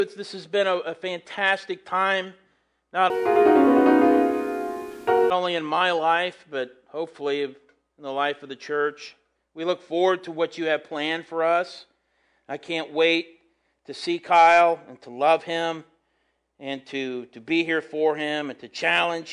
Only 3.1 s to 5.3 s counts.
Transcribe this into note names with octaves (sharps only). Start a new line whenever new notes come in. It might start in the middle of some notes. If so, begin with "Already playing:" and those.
Already playing: F#4 A#4
F4 G#4
F4 G#4
D#4 F#4
C#4 F4
B3
D#4 F#4
D#4 F#4
F4 G#4
F#4 A#4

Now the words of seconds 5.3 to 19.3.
only in my life, but hopefully in the life of the church. We look forward to what you have planned for us. I can't wait to see Kyle and to love him and to, to be here for him and to challenge